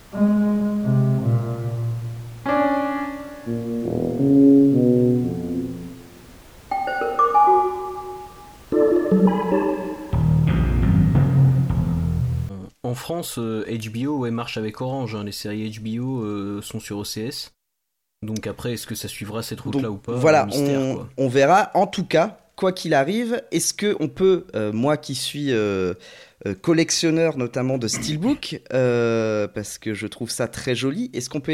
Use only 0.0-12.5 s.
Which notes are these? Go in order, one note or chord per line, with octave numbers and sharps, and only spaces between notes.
G#3
C3
A#2
C#4 D4
A#2
E1
C#3
B2
F2
G5
C5
A#4
D6
G#5
F#4
D#4 F4 A4 D5
D5
F#3 G3 A4
G#5 B5
D#4 G4 C#5 A5
D#1
A#1 F2 C3
G#1 F#2 B2 F#3
C3 F3 A#3 C4
E1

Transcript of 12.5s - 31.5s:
en, France, HBO ouais, marche avec Orange. Hein. Les séries HBO sont sur OCS. Donc après, est-ce que ça suivra cette route-là ou pas Voilà, on, verra. En tout cas, quoi qu'il arrive, est-ce que on peut, euh, moi qui suis euh, euh, collectionneur notamment de steelbook, parce que je trouve ça très joli, est-ce qu'on peut